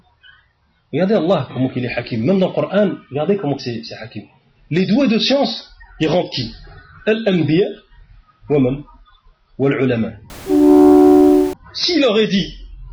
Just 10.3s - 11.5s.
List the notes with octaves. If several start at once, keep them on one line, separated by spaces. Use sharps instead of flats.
D4 F#4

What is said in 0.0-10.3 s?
Regardez Allah, comment il est hakim. Même dans le Coran, regardez comment c'est hakim. Les doués de science, ils rentrent qui Al-Anbiya, wa même, wal ulama.